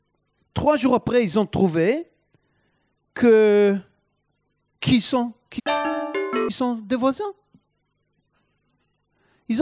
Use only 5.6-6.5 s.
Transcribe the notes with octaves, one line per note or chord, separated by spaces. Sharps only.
D4 D5 E5 A5 D6
D#4
G4 C#5
B3 F4 A4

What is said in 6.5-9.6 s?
des voisins. Ils